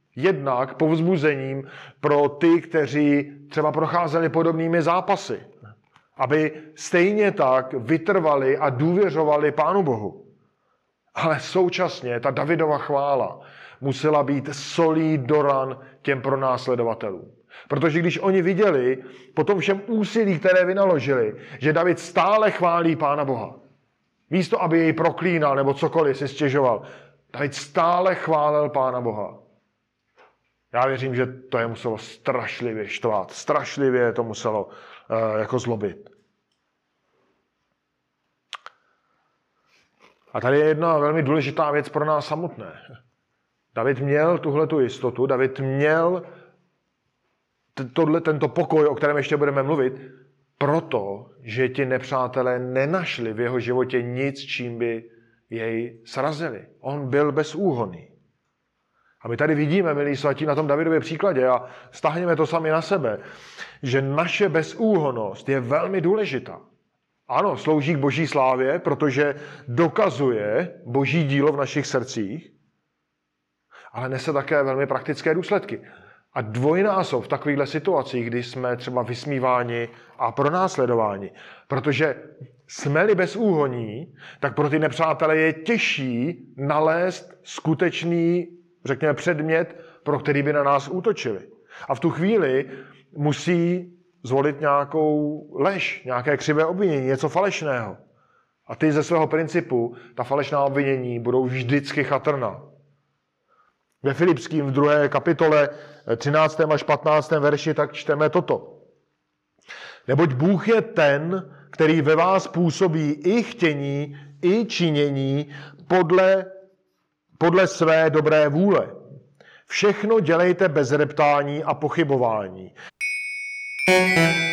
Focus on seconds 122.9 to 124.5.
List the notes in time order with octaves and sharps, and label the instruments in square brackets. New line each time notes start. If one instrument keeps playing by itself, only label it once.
[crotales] C#7 D#7
D7
[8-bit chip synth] F#3 [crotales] C#7 D#7
[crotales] B6 C#7
[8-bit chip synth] E3
[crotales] G6